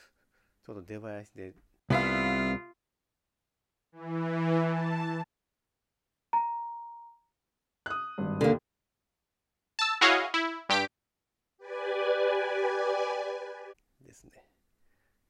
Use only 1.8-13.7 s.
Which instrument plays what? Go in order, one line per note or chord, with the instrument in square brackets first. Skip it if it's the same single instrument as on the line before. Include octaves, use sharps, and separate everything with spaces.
[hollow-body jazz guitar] C2 [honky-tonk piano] B3 E5 F5 [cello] F4
[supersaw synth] E3
A5
[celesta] A#5
[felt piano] D#6 F#6
G#1 G2
[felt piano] D#2 [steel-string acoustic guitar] D3 A#3
[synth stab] A5 E6
E4 F#4 G#4 C#5 D#5 F5
E4
G2 G4 B6 D7
[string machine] G4 B4 D5 G#5